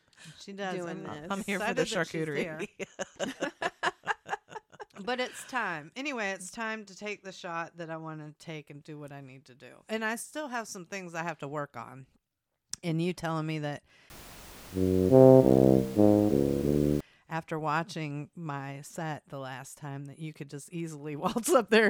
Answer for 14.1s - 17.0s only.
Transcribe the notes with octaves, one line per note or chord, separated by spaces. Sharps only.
F#2
C3
C2
G#2
C#2
D2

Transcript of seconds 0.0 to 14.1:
She does. doing and this. I'm here for the excited that she's charcuterie. But it's time. Anyway, it's time to take the shot that I want to take and do what I need to do. And I still have some things I have to work on. And you telling me that